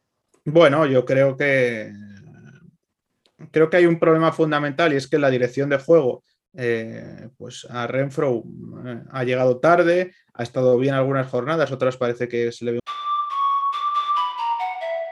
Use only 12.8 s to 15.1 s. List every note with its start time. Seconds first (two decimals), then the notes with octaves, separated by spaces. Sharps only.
12.87 D6
13.30 C#6
13.73 D6
13.94 D6
14.16 B5
14.38 A#5
14.59 F#5
14.81 E5